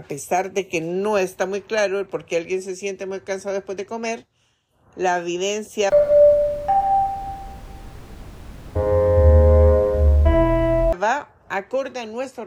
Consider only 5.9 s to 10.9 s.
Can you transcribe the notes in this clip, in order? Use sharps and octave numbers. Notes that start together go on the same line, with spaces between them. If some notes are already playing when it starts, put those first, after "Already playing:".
D5
G5
F2 G#2
D#2
D2
E1 E4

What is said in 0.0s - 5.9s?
pesar de que no está muy claro el por qué alguien se siente muy cansado después de comer, la evidencia